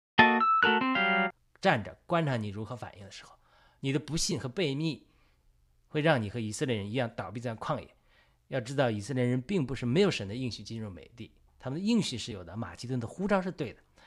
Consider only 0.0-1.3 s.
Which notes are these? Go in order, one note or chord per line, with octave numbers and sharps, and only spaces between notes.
A#3 F#4 A4 D#5 A5
E6
A3 F#4 A4 A#4 F#6
C4
F#3 G3 G4 F5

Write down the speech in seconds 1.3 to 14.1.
站着观察你如何反应的时候。你的不信和悖逆会让你和以色列人一样倒闭在旷野。要知道，以色列人并不是没有神的应许进入美地，他们的应许是有的，马其顿的呼召是对的，